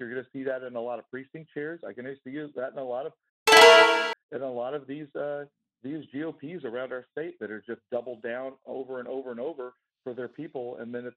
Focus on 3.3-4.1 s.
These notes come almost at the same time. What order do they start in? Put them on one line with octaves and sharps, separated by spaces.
A4 E4 A3 A#4